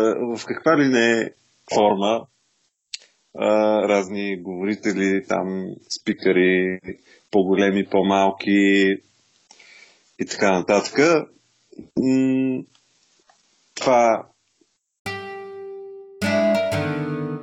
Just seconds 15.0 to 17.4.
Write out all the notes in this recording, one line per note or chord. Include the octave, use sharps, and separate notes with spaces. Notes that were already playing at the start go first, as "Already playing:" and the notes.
G4
G#3 D4 E4
A#4
D3 D#3 B3